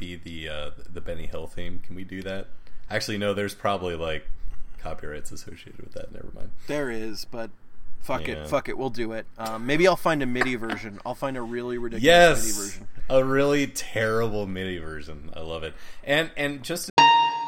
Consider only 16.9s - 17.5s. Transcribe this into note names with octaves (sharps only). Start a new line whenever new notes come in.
A#5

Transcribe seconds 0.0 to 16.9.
be the uh, the Benny Hill theme? Can we do that? Actually, no. There's probably like copyrights associated with that. Never mind. There is, but fuck Yeah. it, fuck it. We'll do it. Um, maybe I'll find a MIDI version. I'll find a really ridiculous MIDI version. a really terrible MIDI version. I love it. And and just